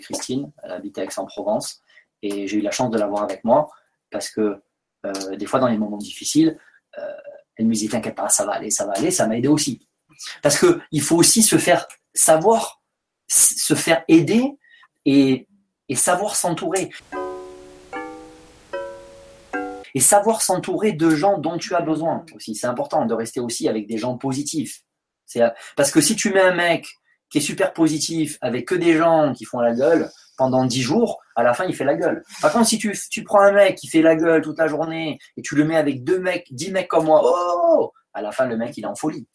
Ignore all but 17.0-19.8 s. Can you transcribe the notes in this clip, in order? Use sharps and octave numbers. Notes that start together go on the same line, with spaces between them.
D4 F#4 A4 C#5 F#5
D#4 G#4 B4 G5
F4 A#4 C#5
D4 G4 B4 F#5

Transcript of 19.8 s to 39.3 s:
Et savoir s'entourer de gens dont tu as besoin aussi. C'est important de rester aussi avec des gens positifs. C'est, parce que si tu mets un mec qui est super positif avec que des gens qui font la gueule pendant 10 jours, à la fin il fait la gueule. Par contre, si tu, tu prends un mec qui fait la gueule toute la journée et tu le mets avec deux mecs, 10 mecs comme moi, oh, à la fin le mec il est en folie.